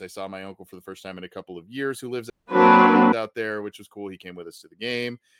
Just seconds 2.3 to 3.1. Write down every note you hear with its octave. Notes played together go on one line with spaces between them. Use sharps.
F#3 A#3 C4 D4 F#4 B4